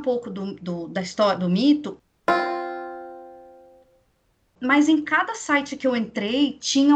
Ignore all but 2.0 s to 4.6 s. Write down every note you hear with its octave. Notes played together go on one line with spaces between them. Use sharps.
C4 F4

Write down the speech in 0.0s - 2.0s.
pouco do, do, da história do mito,